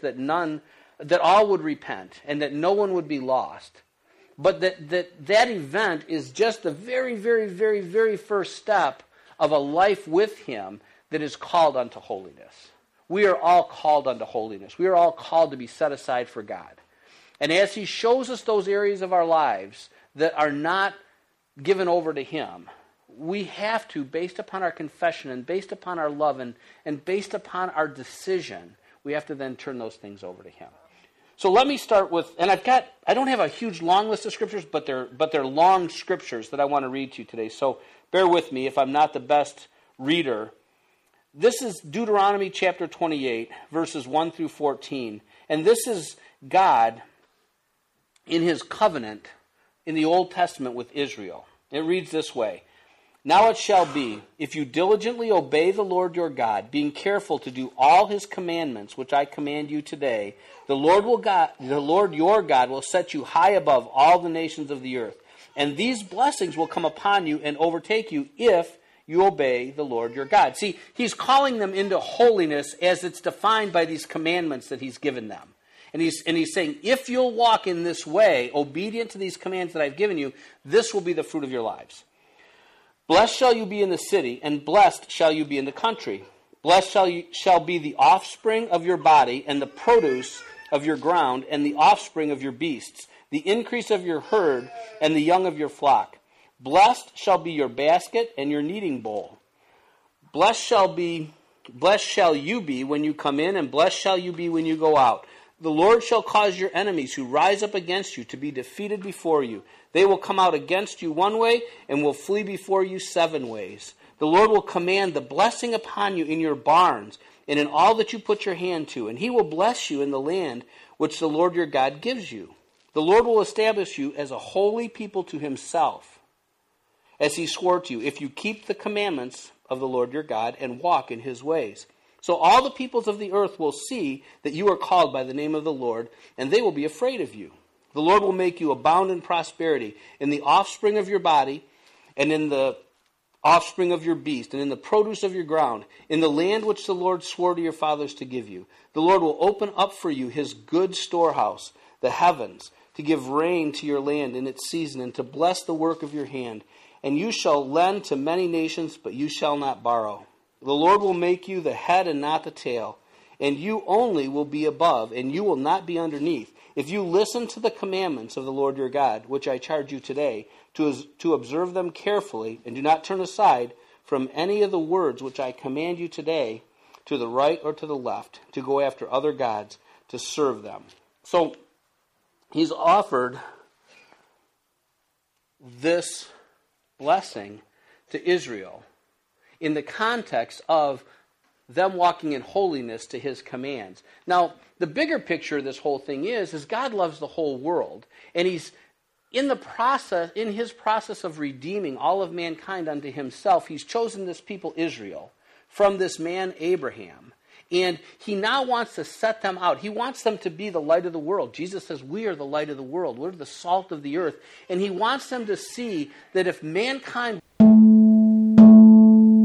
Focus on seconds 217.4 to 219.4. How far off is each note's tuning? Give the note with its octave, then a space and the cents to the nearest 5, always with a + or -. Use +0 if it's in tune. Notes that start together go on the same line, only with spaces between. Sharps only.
A3 -10
A3 -5